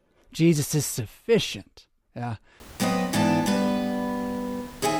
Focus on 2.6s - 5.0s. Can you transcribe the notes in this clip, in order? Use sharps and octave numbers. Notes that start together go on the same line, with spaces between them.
F#3 B3 C4 B4 D#5
G#2 E3 B3 D4 A5
G3 B3 B4
D#2 G#4 E5 F#5 G#5